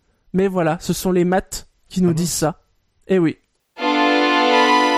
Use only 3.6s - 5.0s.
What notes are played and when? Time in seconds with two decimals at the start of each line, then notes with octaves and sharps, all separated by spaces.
3.80 B3 D4 F4 A4
4.51 B5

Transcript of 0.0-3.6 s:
mais voilà, ce sont les maths qui nous Ah bon disent ça. Eh oui.